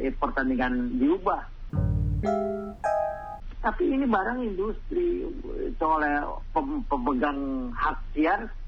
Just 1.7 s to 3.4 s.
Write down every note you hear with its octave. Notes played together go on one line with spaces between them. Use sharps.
A1 F#2 D3
G#3 G4 E5 F5
D#5 E5 G5 G#5